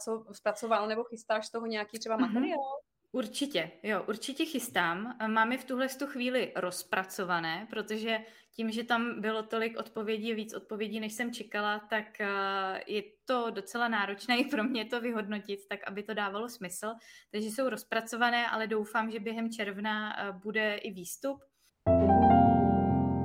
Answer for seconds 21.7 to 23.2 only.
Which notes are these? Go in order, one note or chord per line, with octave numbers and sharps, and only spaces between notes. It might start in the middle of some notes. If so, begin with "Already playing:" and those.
F2 E5
G3
G5
A#3
G5
C3 F5
F2
G3
A#3
C3